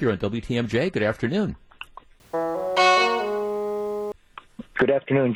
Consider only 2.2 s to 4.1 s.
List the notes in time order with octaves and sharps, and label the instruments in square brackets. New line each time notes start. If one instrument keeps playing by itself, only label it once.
[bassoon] E3
F#3
[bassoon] F#3 [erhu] F#4
[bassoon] A#3
G#3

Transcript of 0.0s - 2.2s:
you're on WTMJ. Good afternoon.